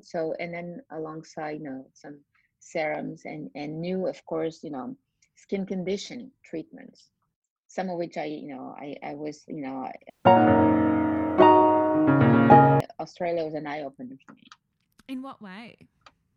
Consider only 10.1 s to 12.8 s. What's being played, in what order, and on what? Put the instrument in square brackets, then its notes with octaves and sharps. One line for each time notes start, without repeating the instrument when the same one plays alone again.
[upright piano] A#2 [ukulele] A#4 C#5 F#5 A#5
[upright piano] G#2
F#2
G#2
[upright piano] G#2 [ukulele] F#4 D#5 A#5
[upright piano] D#3
C#3
A#2
C#3
[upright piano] C#3 [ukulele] A#4 D#5 G#5